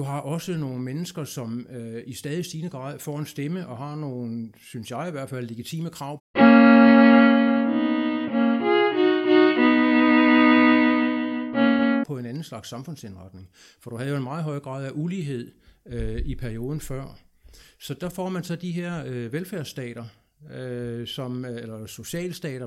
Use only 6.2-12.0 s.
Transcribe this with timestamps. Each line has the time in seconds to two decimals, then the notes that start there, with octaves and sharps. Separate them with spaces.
6.36 A#3 C#4
7.65 B3 D#4
8.31 A#3 C#4
8.63 F4 G#4
8.95 D#4 F#4
9.27 D#4 F#4
9.59 B3 D#4
11.54 A#3 C#4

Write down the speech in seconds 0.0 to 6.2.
har også nogle mennesker, som øh, i stadig stigende grad får en stemme og har nogle, synes jeg i hvert fald, legitime krav